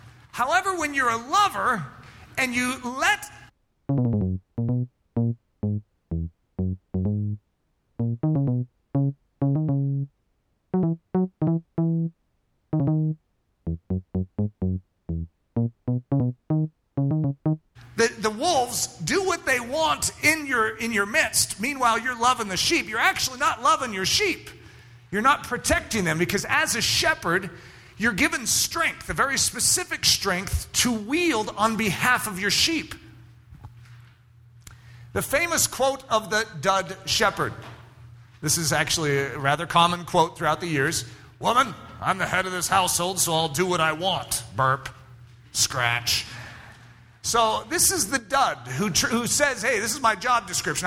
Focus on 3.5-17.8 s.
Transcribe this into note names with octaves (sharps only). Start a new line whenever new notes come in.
C#3
B2
A#2
G#2
F#2
A#2
B2
A#2
G#2
E2
F#2
F#2
G#2
A#2
D#3
C#3
B2
C#3
C#3
D#3
C#3
F#3
E3
F#3
D#3
E3
E3
D#3
C#3
D#3
E2
F#2
F#2
G#2
F#2
E2
A#2
B2
C#3
B2
D#3
C#3
D#3
C#3
D#3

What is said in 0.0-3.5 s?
However, when you're a lover and you let